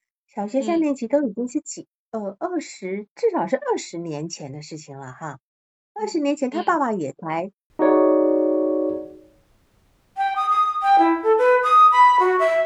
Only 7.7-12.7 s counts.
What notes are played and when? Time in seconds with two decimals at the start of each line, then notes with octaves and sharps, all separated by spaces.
7.79 D#4 F#4 G#4 C#5 D5
10.17 G5
10.36 D#6
10.50 D#6
10.83 G5
10.99 E4
11.23 A4
11.38 B4
11.63 D#6
11.91 B5
12.20 F#4
12.39 E5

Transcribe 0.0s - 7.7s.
小学三年级都已经是几呃二十，至少是二十年前的事情了哈。二十年前他爸爸也才